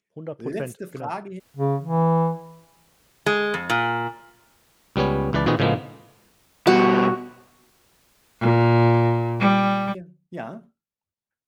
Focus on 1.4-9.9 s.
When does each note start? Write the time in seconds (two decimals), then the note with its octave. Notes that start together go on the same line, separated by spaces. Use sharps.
1.57 C#3
1.82 E3
3.26 G#3
3.54 F2
3.70 A#2
4.96 C#2 G3 B3 C#4 C#5
5.33 C#2 E3 B4 D5 A5
5.46 A#2 D#3 B3 C4 F#4 G#4
5.59 A2 C#3 F3 G#3 A#3 B3
6.67 B2 G3 F#4
8.41 A#2
9.40 G3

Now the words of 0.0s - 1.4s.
100 Prozent. Letzte genau. Frage genau.